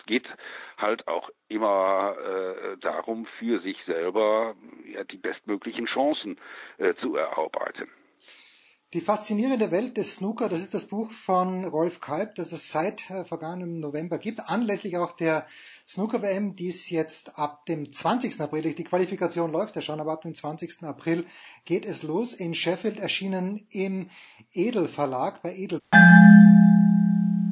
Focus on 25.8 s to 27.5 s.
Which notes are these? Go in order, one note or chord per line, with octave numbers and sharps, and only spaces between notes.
F3 G#3 G6 A6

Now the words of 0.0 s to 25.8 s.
geht halt auch immer äh, darum, für sich selber ja, die bestmöglichen Chancen äh, zu erarbeiten. Die faszinierende Welt des Snooker, das ist das Buch von Rolf Kalb, das es seit äh, vergangenem November gibt, anlässlich auch der Snooker-WM, die ist jetzt ab dem 20. April, die Qualifikation läuft ja schon, aber ab dem 20. April geht es los in Sheffield, erschienen im Edel Verlag bei Edel